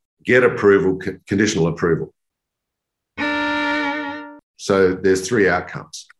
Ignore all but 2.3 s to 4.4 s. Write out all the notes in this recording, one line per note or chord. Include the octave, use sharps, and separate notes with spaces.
D4 A#4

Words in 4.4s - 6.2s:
So there's three outcomes.